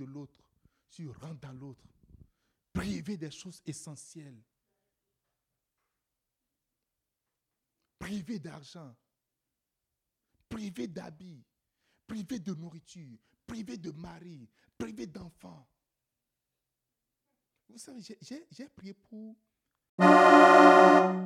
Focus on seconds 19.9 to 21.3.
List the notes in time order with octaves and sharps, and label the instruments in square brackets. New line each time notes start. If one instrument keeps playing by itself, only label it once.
[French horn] F#3 [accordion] D4 F4 D#5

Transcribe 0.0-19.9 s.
l'autre. Tu rentres dans l'autre. Privé des choses essentielles. Privé d'argent. Privé d'habits privé de nourriture, privé de mari, privé d'enfants. Vous savez, j'ai prié pour...